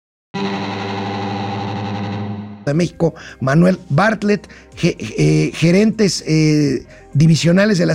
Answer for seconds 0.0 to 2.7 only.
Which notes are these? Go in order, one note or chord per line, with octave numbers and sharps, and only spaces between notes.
G#2 G3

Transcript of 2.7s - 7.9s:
de México, Manuel Bartlett, eh, gerentes eh, divisionales de la